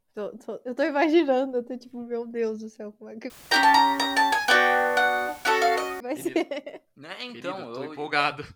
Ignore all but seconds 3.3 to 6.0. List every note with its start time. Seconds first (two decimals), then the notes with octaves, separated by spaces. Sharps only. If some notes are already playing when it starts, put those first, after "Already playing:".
3.51 C#4 E4 G4 A#5
3.63 A5
3.74 A#5
4.00 A#5
4.17 A5
4.32 G#5
4.48 B3 D4 F#4 G5
4.97 F#5
5.45 C#4 F#4 A4 F#5
5.62 F5
5.77 D#5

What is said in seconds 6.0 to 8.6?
vai Querido. ser? Né? Querido, Então, eu tô eu, empolgado.